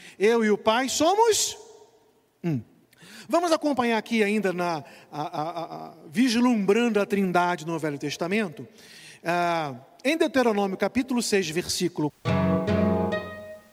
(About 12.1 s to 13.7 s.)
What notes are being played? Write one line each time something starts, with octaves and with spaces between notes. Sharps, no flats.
F#2 C#3 E3
F#2 F3 G#3
D#5